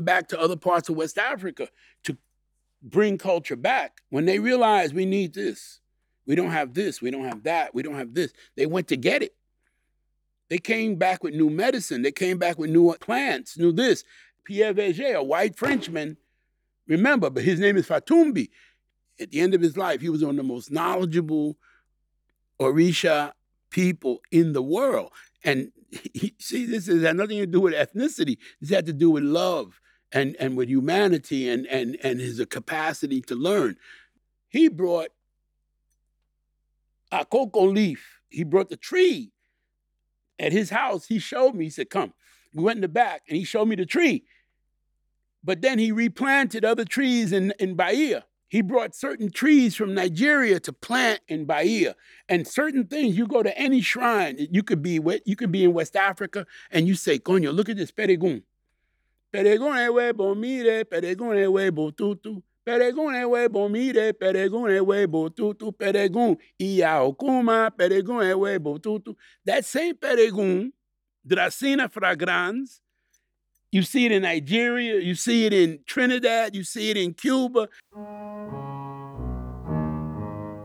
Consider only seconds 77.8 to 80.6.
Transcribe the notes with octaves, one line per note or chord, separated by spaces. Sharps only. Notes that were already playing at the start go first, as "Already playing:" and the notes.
G#3
C#3
B1
D#2
G#2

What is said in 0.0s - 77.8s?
back to other parts of West Africa to bring culture back. When they realized we need this, we don't have this, we don't have that, we don't have this, they went to get it. They came back with new medicine. They came back with new plants, new this. Pierre Verger, a white Frenchman, remember, but his name is Fatumbi. At the end of his life, he was one of the most knowledgeable Orisha people in the world. And he, see, this has nothing to do with ethnicity. This had to do with love and, and with humanity and, and, and his capacity to learn. He brought a cocoa leaf. He brought the tree at his house. He showed me. He said, "Come." We went in the back, and he showed me the tree. But then he replanted other trees in in Bahia. He brought certain trees from Nigeria to plant in Bahia, and certain things. You go to any shrine, you could be with, you could be in West Africa, and you say, "Coño, look at this peregun." Peregun es huevo, mire, peregun es huevo, tutu. Peregun es huevo, mire, peregun es huevo, tutu, okuma, peregun es huevo, tutu. That same peregun, Dracaena fragrans, you see it in Nigeria, you see it in Trinidad, you see it in Cuba,